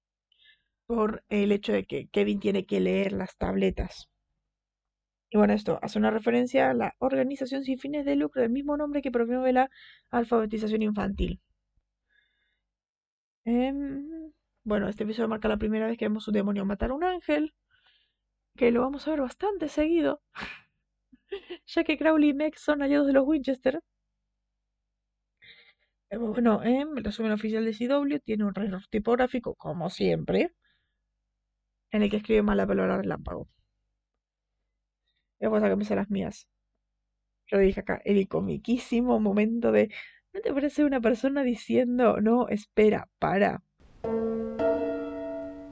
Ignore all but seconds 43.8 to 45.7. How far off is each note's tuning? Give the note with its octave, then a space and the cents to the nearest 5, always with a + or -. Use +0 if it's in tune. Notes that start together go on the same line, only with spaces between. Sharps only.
A3 +40 C5 +0
D4 -40 A#4 +0 E5 +0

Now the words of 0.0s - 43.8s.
por el hecho de que Kevin tiene que leer las tabletas. Y bueno, esto hace una referencia a la organización sin fines de lucro del mismo nombre que promueve la alfabetización infantil. Em, bueno, este episodio marca la primera vez que vemos un demonio matar a un ángel, que lo vamos a ver bastante seguido, ya que Crowley y Meg son aliados de los Winchester. Eh, Bueno, em, el resumen oficial de CW tiene un error tipográfico, como siempre, en el que escribe mal la palabra relámpago. Después a cambiar las mías. Yo dije acá, el comiquísimo momento de, ¿no te parece una persona diciendo, no, espera, para,